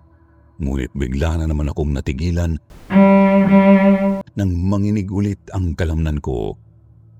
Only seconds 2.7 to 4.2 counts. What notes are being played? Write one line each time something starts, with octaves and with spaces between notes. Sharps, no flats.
G3
G3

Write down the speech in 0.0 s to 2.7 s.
Ngunit bigla na naman akong natigilan